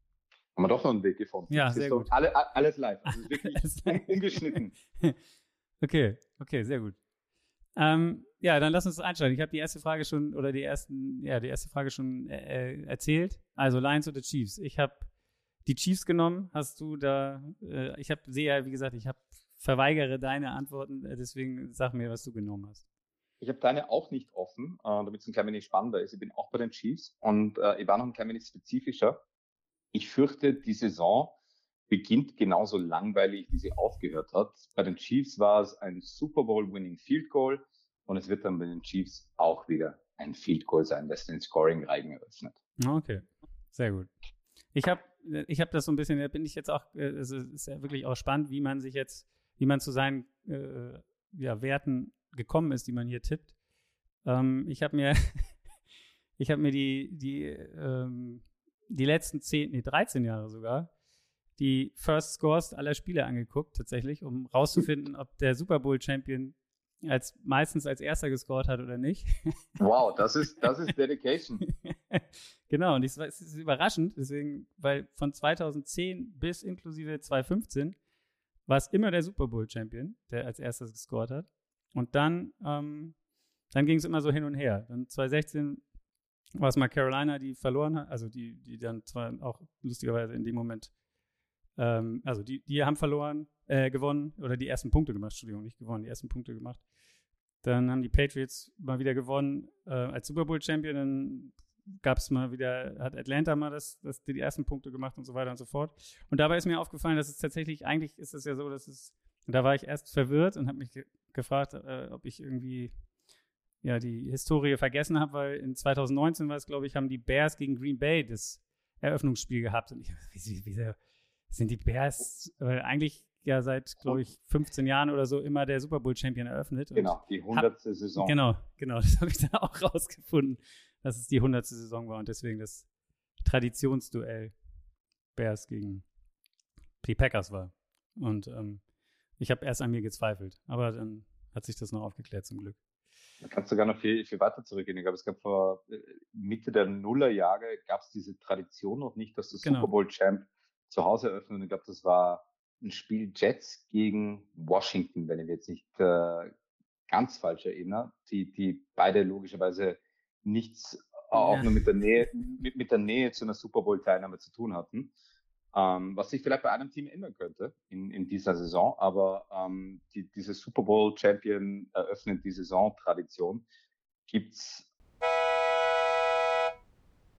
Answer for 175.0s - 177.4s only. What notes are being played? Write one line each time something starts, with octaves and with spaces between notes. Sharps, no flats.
B4 E5 F#5 G#5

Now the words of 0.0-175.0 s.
Haben wir doch noch einen Weg gefunden. Ja, sehr gut. Alle, alles live. Also wirklich ungeschnitten. okay, okay, sehr gut. Ähm, ja, dann lass uns einsteigen. Ich habe die erste Frage schon oder die ersten, ja, die erste Frage schon äh, äh erzählt. Also Lions oder Chiefs. Ich habe die Chiefs genommen. Hast du da? Äh, ich habe sehe ja, wie gesagt, ich habe verweigere deine Antworten. Äh, deswegen sag mir, was du genommen hast. Ich habe deine auch nicht offen, äh, damit es ein klein wenig spannender ist. Ich bin auch bei den Chiefs und äh, ich war noch ein klein wenig spezifischer. Ich fürchte, die Saison beginnt genauso langweilig, wie sie aufgehört hat. Bei den Chiefs war es ein Super Bowl Winning Field Goal und es wird dann bei den Chiefs auch wieder ein Field Goal sein, das den Scoring-Reigen eröffnet. Okay, sehr gut. Ich habe ich hab das so ein bisschen, da bin ich jetzt auch, äh, es ist ja wirklich auch spannend, wie man sich jetzt, wie man zu seinen äh, ja, Werten gekommen ist, die man hier tippt. Ähm, ich habe mir, ich habe mir die, die, ähm, die letzten zehn, nee, 13 Jahre sogar die First Scores aller Spiele angeguckt, tatsächlich, um rauszufinden, ob der Super Bowl Champion als meistens als erster gescored hat oder nicht. Wow, das ist das ist Dedication. genau, und es ist überraschend, deswegen, weil von 2010 bis inklusive 2015 war es immer der Super Bowl Champion, der als erstes gescored hat. Und dann, ähm, dann ging es immer so hin und her. Dann 2016 war es mal Carolina, die verloren hat, also die, die dann zwar auch lustigerweise in dem Moment ähm, also die, die haben verloren, äh, gewonnen oder die ersten Punkte gemacht, Entschuldigung, nicht gewonnen, die ersten Punkte gemacht. Dann haben die Patriots mal wieder gewonnen äh, als Super Bowl Champion. Dann gab es mal wieder, hat Atlanta mal das, das, die ersten Punkte gemacht und so weiter und so fort. Und dabei ist mir aufgefallen, dass es tatsächlich, eigentlich ist es ja so, dass es, da war ich erst verwirrt und habe mich ge gefragt, äh, ob ich irgendwie ja die Historie vergessen habe, weil in 2019 war es, glaube ich, haben die Bears gegen Green Bay das Eröffnungsspiel gehabt. Und ich, wie, wie, wie, sind die Bears äh, eigentlich ja seit, glaube ich, 15 Jahren oder so immer der Super Bowl Champion eröffnet. Genau, die 100. Hab, Saison. Genau, genau, das habe ich dann auch rausgefunden, dass es die 100. Saison war und deswegen das Traditionsduell Bears gegen die Packers war. Und ähm, ich habe erst an mir gezweifelt, aber dann hat sich das noch aufgeklärt zum Glück. Da kannst du sogar noch viel, viel weiter zurückgehen. Ich glaube, es gab vor äh, Mitte der Nullerjahre gab es diese Tradition noch nicht, dass der genau. Super Bowl Champ zu Hause eröffnet. Und ich glaube, das war ein Spiel Jets gegen Washington, wenn ich mich jetzt nicht äh, ganz falsch erinnere, die, die beide logischerweise nichts auch nur mit der Nähe, mit, mit der Nähe zu einer Super Bowl-Teilnahme zu tun hatten. Ähm, was sich vielleicht bei einem Team ändern könnte in, in dieser Saison, aber ähm, die, diese Super Bowl Champion eröffnet die Saison-Tradition gibt's